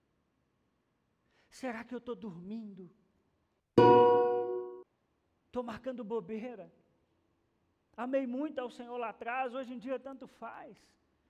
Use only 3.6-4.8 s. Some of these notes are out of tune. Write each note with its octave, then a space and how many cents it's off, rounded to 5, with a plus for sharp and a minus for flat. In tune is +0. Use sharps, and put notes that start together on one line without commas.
F#4 -15 B4 -40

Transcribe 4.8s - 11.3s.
Estou marcando bobeira? Amei muito ao Senhor lá atrás, hoje em dia tanto faz.